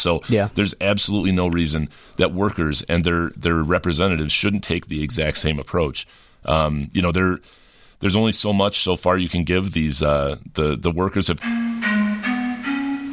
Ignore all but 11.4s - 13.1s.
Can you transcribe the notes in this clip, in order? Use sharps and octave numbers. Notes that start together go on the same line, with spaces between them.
A#3
G#3
B3
C#4